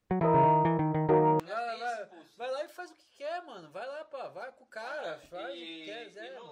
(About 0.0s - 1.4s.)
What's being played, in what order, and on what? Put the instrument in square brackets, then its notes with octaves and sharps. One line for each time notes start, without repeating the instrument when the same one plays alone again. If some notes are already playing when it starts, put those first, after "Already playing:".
[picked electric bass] F#3
[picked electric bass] E3 [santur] E4 A#4 D#5
[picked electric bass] C#3
D#3
E3
D#3
D#3
[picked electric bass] D#3 [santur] F#3 A#3 D#4 A#4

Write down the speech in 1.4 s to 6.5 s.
né, Vai, vai, vai lá e faz o que quer, mano. Vai lá, pá. Vai com o cara. faz o que e, quer, e Zé, no mano.